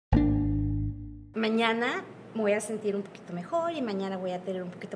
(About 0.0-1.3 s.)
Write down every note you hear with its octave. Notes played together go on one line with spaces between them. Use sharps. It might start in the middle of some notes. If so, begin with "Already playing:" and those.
G#1 A#3 D4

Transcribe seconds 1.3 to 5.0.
Mañana me voy a sentir un poquito mejor y mañana voy a tener un poquito